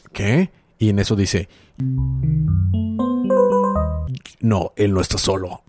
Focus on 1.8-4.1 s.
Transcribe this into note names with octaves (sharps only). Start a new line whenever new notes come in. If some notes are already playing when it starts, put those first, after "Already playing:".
Already playing: C3
C2
D#3
F#2
A3
B3 C5
G3
C5
B4
G3 B4
C5
D#2 D#5